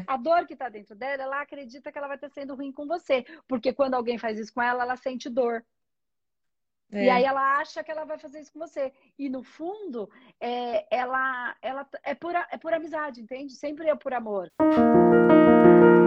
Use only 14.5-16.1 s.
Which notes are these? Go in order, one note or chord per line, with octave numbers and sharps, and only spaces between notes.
D#4
A#3
F3
A#4
D#4
A#3
F3
A#4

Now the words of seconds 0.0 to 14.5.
A dor que está dentro dela, ela acredita que ela vai estar sendo ruim com você. Porque quando alguém faz isso com ela, ela sente dor. É. E aí ela acha que ela vai fazer isso com você. E no fundo, é, ela, ela é, por, é por amizade, entende? Sempre é por amor.